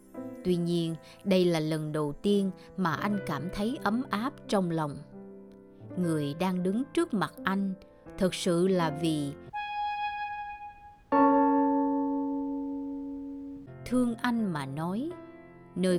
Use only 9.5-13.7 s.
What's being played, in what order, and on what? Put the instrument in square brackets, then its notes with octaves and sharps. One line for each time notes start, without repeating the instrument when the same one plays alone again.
[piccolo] G#5
[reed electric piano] C#4 A#4 C#5 A5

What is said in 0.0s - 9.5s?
Tuy nhiên, đây là lần đầu tiên mà anh cảm thấy ấm áp trong lòng. Người đang đứng trước mặt anh thật sự là vì